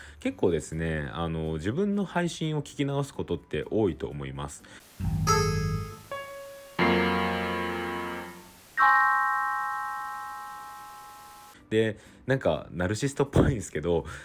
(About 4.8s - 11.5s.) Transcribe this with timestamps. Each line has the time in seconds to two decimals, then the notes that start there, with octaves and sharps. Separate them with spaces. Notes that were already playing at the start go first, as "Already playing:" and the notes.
5.00 G#1 F#2
5.27 G#4 A4
6.11 C#5
6.79 F2 F#3 A#3 C7
8.78 G#5 C6 C#6 E6 G6 A#6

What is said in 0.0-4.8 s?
結構ですね、あの、自分の配信を聞き直すことって多いと思います。